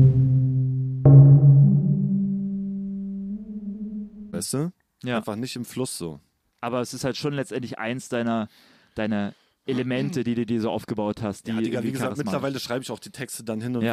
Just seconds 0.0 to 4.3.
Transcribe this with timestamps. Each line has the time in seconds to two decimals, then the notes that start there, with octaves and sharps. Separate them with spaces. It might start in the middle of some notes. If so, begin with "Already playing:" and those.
Already playing: C3
1.05 C#3
1.35 D3
1.63 G3
1.75 F#3
1.87 G3
3.30 G#3
3.36 A3
3.51 G#3
3.65 G3
3.75 A3
3.79 G#3
3.88 A3
3.94 G#3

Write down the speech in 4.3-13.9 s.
weißt du? Ja. Einfach nicht im Fluss so. aber es ist halt schon letztendlich eins deiner, deiner Elemente, die du dir so aufgebaut hast. Die Ja, Digga, wie gesagt, mittlerweile schreibe ich auch die Texte dann hin und Ja.